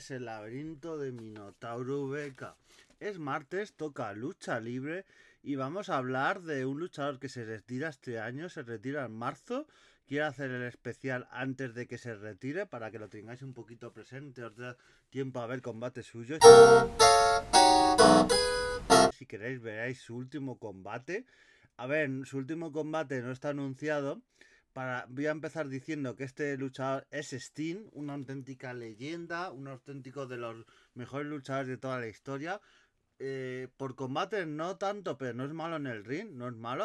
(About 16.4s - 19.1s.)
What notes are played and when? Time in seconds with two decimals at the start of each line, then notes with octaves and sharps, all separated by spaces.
16.42 C2 A#3 A4 A#4 G5 A#5
17.00 A4 C#5 D#5 F5
17.53 D#4 F#4 G4 C#5
17.98 B1 E2 G#2 A3 B4
18.30 G#4 B4
18.90 C2 F3 A3 D#5 E5